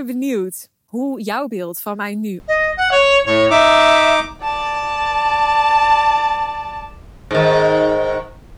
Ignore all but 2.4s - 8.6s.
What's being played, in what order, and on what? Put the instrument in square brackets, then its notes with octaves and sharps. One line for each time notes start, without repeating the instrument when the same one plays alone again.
[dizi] D#5
F#5
C#5
[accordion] A2 [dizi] C#5
[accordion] D#4 D6 [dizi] E5
[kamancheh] D5 A5
[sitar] G#2 D#3